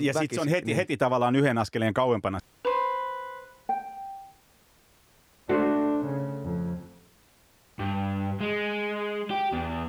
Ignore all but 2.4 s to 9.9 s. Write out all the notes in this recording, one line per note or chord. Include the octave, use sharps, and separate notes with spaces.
B4 C5
G5
A3 D4 F#4 C5
C#3
F2
G2
G#3
G4
E2